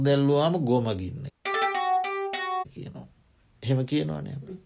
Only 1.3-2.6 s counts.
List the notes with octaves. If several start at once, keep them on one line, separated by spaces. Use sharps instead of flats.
G4
A4
G4
F#4
G4
F#4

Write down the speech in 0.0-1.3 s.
දැල්ලුවාම ගොමගින්න